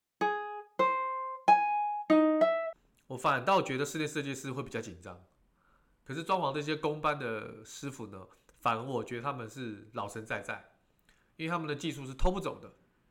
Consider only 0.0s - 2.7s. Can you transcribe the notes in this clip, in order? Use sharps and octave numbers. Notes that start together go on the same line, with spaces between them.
G#4
C5
G#5
D#4
E5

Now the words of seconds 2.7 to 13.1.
我反倒觉得室内设计师会比较紧张。可是装潢这些工班的师傅呢，反而我觉得他们是老神在在，因为他们的技术是偷不走的。